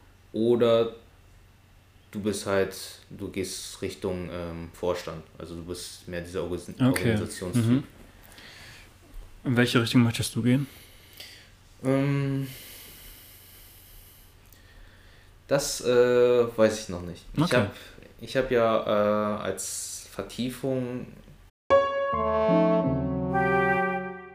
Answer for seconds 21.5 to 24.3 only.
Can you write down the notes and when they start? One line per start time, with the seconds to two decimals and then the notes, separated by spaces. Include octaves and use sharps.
21.70 C#5
22.13 D#2 A3 C6
22.48 F3 C#4 D#4
22.84 D#2 C#3 F#3 C4
23.31 G4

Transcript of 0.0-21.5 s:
Oder du bist halt, du gehst Richtung ähm, Vorstand. Also du bist mehr dieser Organ Okay. Organisationstyp. Mhm. In welche Richtung möchtest du gehen? Ähm, das äh, weiß ich noch nicht. Ich Okay. habe ich hab ja äh, als Vertiefung